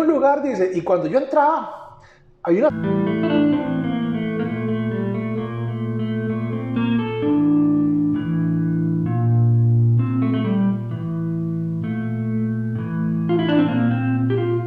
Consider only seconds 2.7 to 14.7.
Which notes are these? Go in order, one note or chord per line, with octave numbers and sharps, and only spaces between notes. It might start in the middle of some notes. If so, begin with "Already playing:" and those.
Already playing: A2 E3
G3
A3
E4
D4
A2 E3 C4
A#3
A3
A#3
A#2 A3
A3
G3
A3
A#2 A#3
A3
A3
A#2 A3
C4
A#3
A4
A2 E3 D4
A2 E3
A#2
A#2 C4
A3
A3
G3
A2 E3
A#2 A3
A2 E3
F4
E4
D4
C4
A#2 A#3
C4
G4
F4